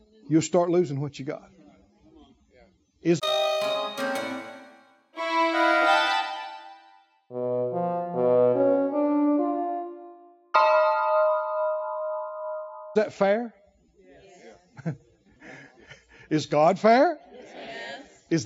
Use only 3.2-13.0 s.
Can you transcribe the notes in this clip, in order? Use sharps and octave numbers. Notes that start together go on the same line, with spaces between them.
G4 D#5 E5
G#3 C#4
A#3 C4 C#4 A4
A2 D5 F#5
E4 B5 C#6
D#5 F5 F#5
G5 A5 B5
B2
F3
B2
C#4
D4
F4
D#5 A5 B5 C6 D#6 F6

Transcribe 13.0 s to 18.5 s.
that fair? Is God fair? Is